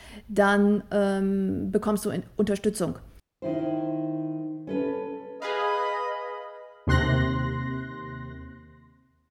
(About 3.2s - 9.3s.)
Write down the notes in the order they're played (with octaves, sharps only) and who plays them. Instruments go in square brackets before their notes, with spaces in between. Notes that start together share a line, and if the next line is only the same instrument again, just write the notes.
[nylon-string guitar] D#3 E4 C5
C#4 A4 B4
[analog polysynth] G#4 B4 F5 [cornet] D#5 [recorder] B5
[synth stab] D#2 C3 C6 F#6 A#6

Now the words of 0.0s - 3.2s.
dann ähm, bekommst du Unterstützung.